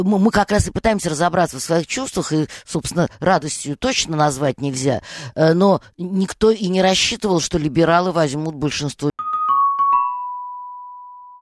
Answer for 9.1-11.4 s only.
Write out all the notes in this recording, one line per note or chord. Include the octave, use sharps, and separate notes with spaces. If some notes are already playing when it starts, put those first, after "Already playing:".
D#6
D#6
C#6
C#6
B5